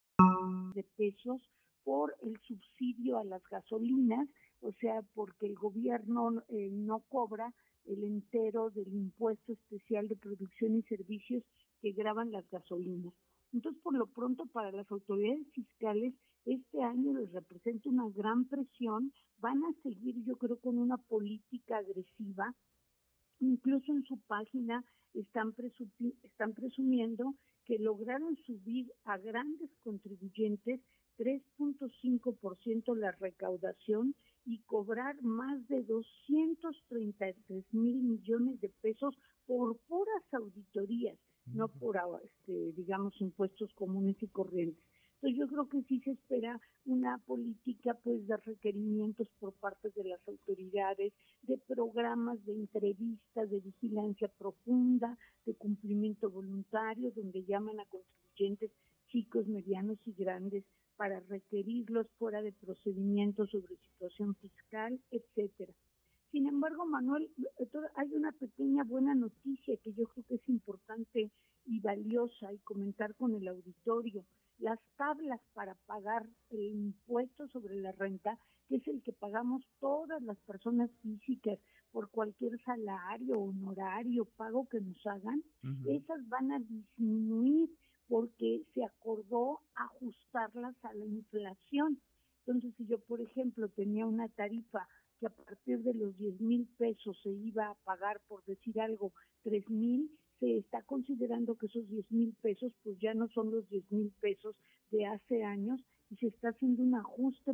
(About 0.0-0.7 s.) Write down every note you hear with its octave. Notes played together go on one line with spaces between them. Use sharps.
F#3